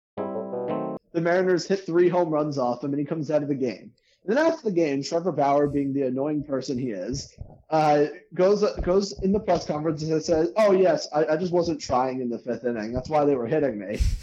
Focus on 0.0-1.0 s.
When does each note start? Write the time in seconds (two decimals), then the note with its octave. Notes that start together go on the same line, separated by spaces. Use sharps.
0.17 G#2 G3 C4 E4
0.35 A2
0.52 B2
0.68 D#3 F#3 A3 C4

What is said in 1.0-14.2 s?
the Mariners hit three home runs off him, and he comes out of the game. And then after the game, Trevor Bauer, being the annoying person he is, uh, goes goes in the press conference and says, "Oh yes, I, I just wasn't trying in the fifth inning. That's why they were hitting me."